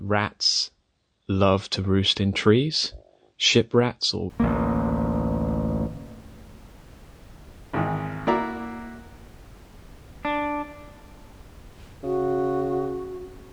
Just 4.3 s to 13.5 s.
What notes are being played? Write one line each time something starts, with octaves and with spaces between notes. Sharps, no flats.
A1 D2 A#3
G#1 G#2 D#3 E3
A#3 E4 F#4 D5 E5 A#5
D4
C#3 F#4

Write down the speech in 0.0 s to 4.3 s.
rats love to roost in trees. Ship rats or